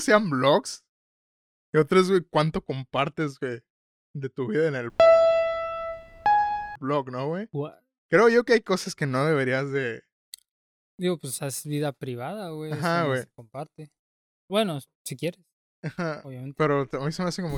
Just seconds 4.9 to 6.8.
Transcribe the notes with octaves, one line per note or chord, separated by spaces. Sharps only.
E5
G#5